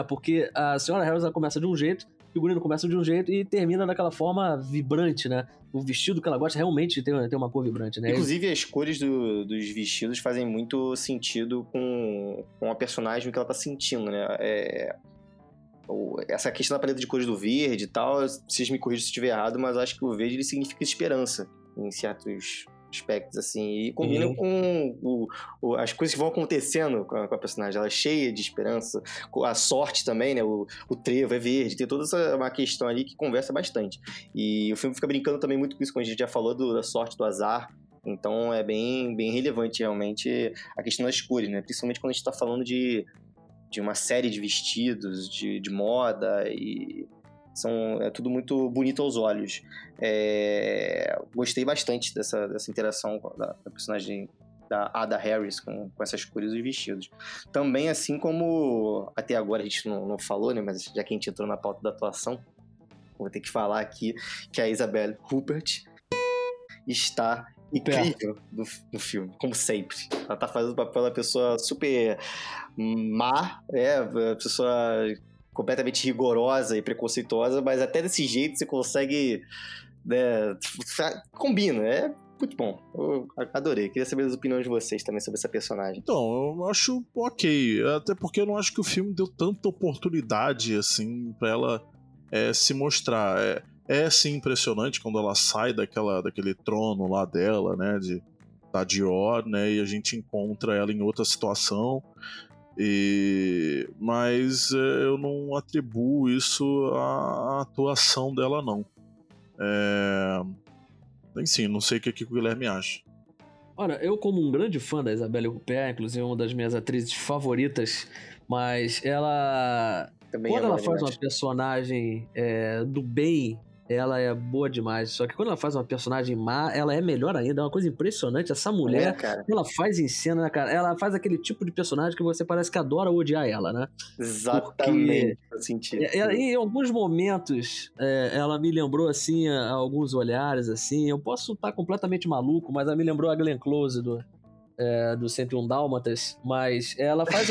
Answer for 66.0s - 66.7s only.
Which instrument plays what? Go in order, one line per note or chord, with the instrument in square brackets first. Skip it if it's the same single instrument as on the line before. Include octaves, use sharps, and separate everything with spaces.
[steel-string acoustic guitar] B4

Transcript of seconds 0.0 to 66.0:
Porque a senhora Harris começa de um jeito, figurino começa de um jeito e termina daquela forma vibrante, né? O vestido que ela gosta realmente tem, tem uma cor vibrante, né? Inclusive, as cores do, dos vestidos fazem muito sentido com, com a personagem que ela tá sentindo, né? É, essa questão da paleta de cores do verde e tal, vocês me corrijam se estiver errado, mas acho que o verde ele significa esperança em certos aspectos, assim, e combina uhum. com o, o, as coisas que vão acontecendo com a, com a, personagem. Ela é cheia de esperança, a sorte também, né? O, o trevo é verde, tem toda essa uma questão ali que conversa bastante. E o filme fica brincando também muito com isso, quando a gente já falou do, da sorte, do azar. Então é bem, bem relevante realmente a questão das cores, né? Principalmente quando a gente está falando de, de uma série de vestidos, de, de moda e são, é tudo muito bonito aos olhos. É, gostei bastante dessa, dessa interação da, da personagem da Ada Harris com, com essas cores e vestidos. Também, assim como até agora a gente não, não falou, né? Mas já que a gente entrou na pauta da atuação, vou ter que falar aqui que a Isabelle Rupert